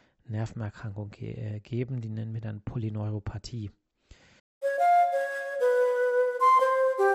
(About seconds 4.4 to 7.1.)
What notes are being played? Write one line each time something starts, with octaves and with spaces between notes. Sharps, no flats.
C#5
F5
C#5
B4
C6
C5
G4